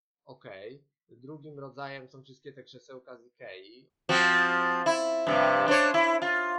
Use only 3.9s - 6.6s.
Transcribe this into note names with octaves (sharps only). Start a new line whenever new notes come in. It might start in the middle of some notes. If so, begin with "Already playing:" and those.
F3 C4 F#4
E4
G2 C3 F3
D4 C5 C#5
E4
F4